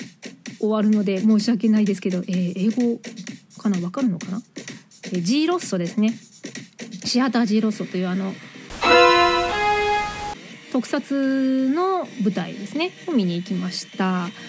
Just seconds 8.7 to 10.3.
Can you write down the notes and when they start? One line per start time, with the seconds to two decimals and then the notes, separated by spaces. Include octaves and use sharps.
8.85 F4 B4 E6
9.50 G#4